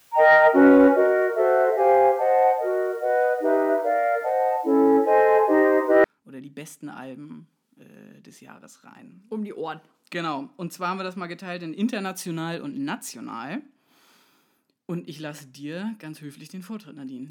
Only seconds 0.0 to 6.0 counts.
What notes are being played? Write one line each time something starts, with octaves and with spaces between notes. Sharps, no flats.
A#4 D#5 G5 A#5
C#4 F#4 B4
F#4 A#4 D#5
F#4 A4 C5 E5
G4 C5 F5 G#5
C5 D#5 F#5 A5
F#4 A#4 D#5
B4 D#5 F#5
D#4 G4 B4 E5
A#4 D5 F5
C5 D#5 F#5 A5
C#4 E4 A4 C#5
A4 C5 D#5 G#5
D#4 G4 C5 D#5
E4 G4 B4 D#5